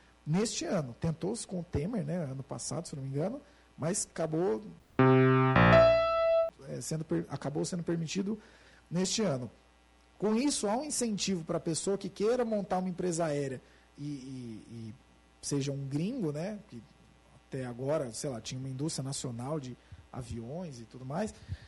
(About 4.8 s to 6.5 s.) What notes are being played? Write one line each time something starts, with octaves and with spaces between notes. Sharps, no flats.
C3
A#1
E5